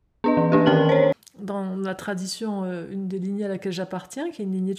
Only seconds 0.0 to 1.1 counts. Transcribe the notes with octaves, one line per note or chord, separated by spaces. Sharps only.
B3 D4 D#5
E3
E3 A#3 D4 G4
D#3 C#4 A#4 A5 F6 F#7
C5 C#5